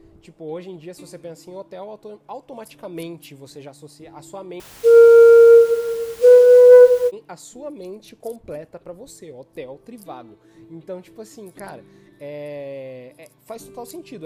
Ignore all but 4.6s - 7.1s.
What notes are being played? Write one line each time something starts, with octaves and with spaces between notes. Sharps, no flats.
A#4
B4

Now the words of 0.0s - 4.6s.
Tipo, hoje em dia, se você pensa em hotel, auto automaticamente você já associa a sua,